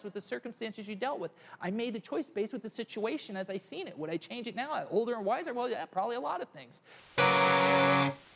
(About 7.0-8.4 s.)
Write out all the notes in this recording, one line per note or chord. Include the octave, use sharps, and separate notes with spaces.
C#3 F#3 A#4 B4 C#5 D6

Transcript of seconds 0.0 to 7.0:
with the circumstances you dealt with. I made the choice based with the situation as I seen it. Would I change it now? Older and wiser? Well, yeah, probably a lot of things.